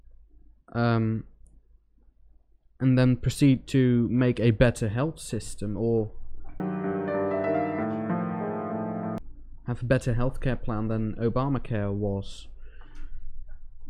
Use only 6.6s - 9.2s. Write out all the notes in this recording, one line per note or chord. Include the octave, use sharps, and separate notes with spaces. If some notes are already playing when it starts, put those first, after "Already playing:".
Already playing: G2 D#3 F#3 G4
G2
D5
G2
E5
D#3 E5
F5
A2
F3
G#3
A2
A2